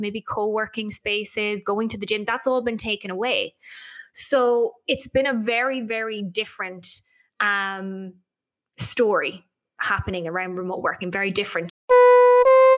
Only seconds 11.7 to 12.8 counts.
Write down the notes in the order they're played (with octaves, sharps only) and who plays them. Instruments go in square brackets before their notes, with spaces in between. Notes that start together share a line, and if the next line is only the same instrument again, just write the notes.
[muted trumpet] B4
C5